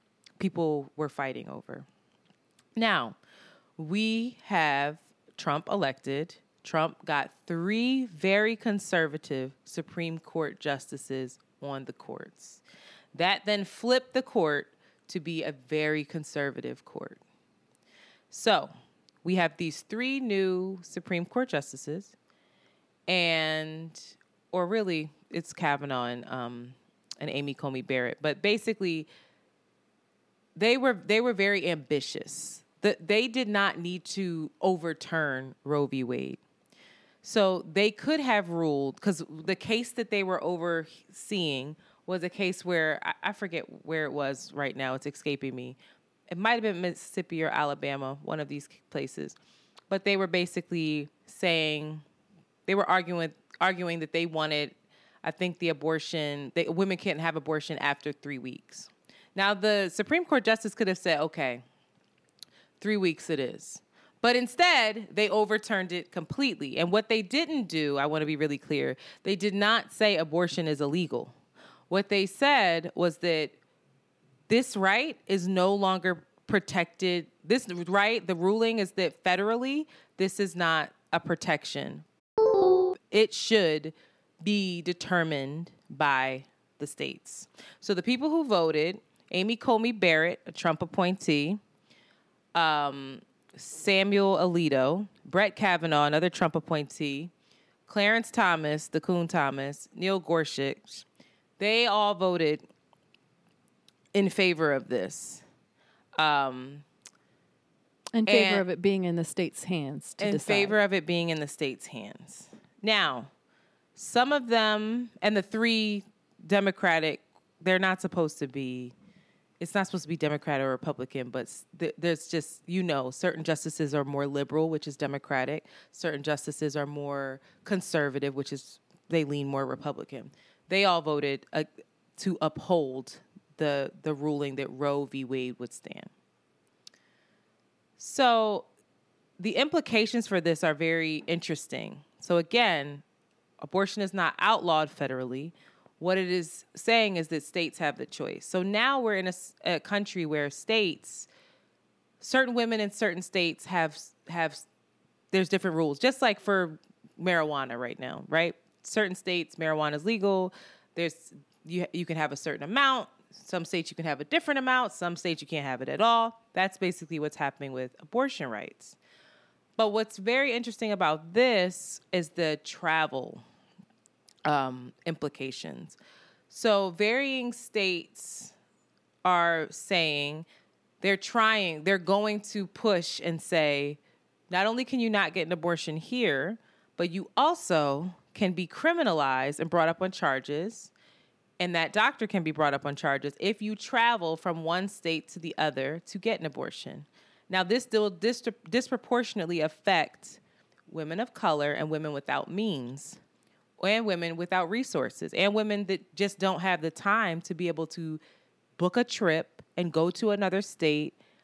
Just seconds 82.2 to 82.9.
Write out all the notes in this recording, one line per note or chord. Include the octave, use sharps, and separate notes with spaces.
A4
C5
G4
F#4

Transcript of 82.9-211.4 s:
It should be determined by the states. So the people who voted Amy Coney Barrett, a Trump appointee, um, Samuel Alito, Brett Kavanaugh, another Trump appointee, Clarence Thomas, the Coon Thomas, Neil Gorsuch, they all voted in favor of this. Um, in favor of it being in the state's hands. in decide. favor of it being in the state's hands. Now, some of them and the three Democratic, they're not supposed to be. It's not supposed to be Democrat or Republican, but th- there's just you know certain justices are more liberal, which is Democratic. Certain justices are more conservative, which is they lean more Republican they all voted uh, to uphold the the ruling that Roe v. Wade would stand. So the implications for this are very interesting. So again, abortion is not outlawed federally. What it is saying is that states have the choice. So now we're in a, a country where states, certain women in certain states have have there's different rules, just like for marijuana right now, right? Certain states marijuana is legal. There's you you can have a certain amount. Some states you can have a different amount. Some states you can't have it at all. That's basically what's happening with abortion rights. But what's very interesting about this is the travel um, implications. So varying states are saying they're trying, they're going to push and say, not only can you not get an abortion here, but you also can be criminalized and brought up on charges. And that doctor can be brought up on charges if you travel from one state to the other to get an abortion. Now, this will dis- disproportionately affect women of color and women without means, and women without resources, and women that just don't have the time to be able to book a trip and go to another state,